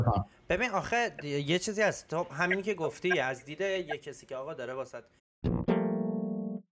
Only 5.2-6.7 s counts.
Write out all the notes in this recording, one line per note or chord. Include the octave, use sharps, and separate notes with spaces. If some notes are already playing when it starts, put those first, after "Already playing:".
F1 A#1 E2
F3 G3 A3 A#3